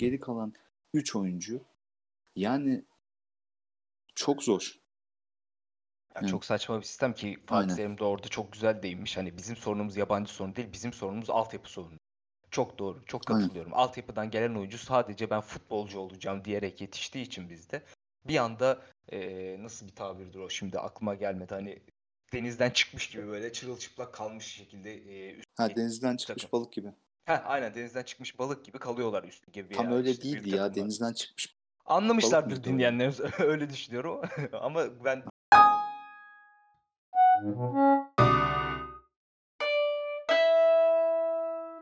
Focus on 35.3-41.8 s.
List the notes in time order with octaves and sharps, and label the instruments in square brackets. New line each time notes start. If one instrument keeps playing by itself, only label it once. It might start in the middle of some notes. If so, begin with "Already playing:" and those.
[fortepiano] G#5 D#6
[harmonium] F#5
G#2
B2
C#4
[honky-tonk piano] C2 D3 F#4 D5 D6 D#6
[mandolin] D5
E4 E5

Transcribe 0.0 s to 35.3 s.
Geri kalan 3 oyuncu. Yani çok zor. Ya çok saçma bir sistem ki Fatih Aynen. Terim de orada çok güzel değinmiş. Hani bizim sorunumuz yabancı sorunu değil, bizim sorunumuz altyapı sorunu. Çok doğru, çok Aynen. katılıyorum. Altyapıdan gelen oyuncu sadece ben futbolcu olacağım diyerek yetiştiği için bizde bir anda eee, nasıl bir tabirdir o şimdi aklıma gelmedi. Hani denizden çıkmış gibi böyle çırılçıplak kalmış şekilde eee üst Ha denizden çıkmış takım. balık gibi. Heh, aynen denizden çıkmış balık gibi kalıyorlar üst lige Tam veya öyle işte değildi ya. Denizden çıkmış. Anlamışlardır dinleyenlerimiz öyle düşünüyorum ama ben Aynen.